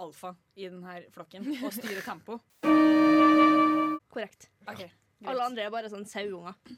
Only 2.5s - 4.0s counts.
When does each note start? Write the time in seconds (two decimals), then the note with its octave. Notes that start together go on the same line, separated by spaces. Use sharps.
2.63 D#4 D5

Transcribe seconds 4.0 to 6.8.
Korrekt. Okay. greit. Alle andre er bare sånn sauunger.